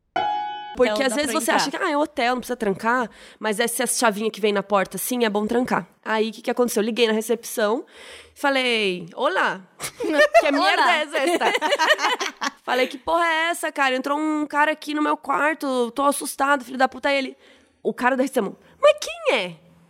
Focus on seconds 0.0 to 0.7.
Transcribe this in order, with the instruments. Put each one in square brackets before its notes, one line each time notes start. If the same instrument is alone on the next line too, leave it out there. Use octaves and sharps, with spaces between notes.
[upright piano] F#5 G#5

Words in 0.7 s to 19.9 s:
porque às vezes você entrar. acha que ah, é hotel, não precisa trancar, mas essa chavinha que vem na porta, sim, é bom trancar. Aí o que, que aconteceu? Eu liguei na recepção, falei, olá, que merda é essa? falei, que porra é essa, cara? Entrou um cara aqui no meu quarto, tô assustado, filho da puta. Aí ele, o cara da recepção, mas quem é?